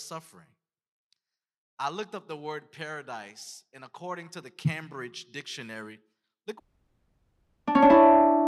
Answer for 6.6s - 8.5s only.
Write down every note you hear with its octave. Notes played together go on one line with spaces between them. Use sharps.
D4
C#4
D4
E4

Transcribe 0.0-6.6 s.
suffering. I looked up the word paradise, and according to the Cambridge Dictionary, look